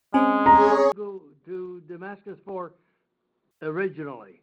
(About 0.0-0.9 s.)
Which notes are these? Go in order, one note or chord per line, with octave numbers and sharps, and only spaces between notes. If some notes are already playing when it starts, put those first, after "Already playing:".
G#3 C4 C#4 G#5
G#4 C#5 A#5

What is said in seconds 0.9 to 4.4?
go to Damascus for originally?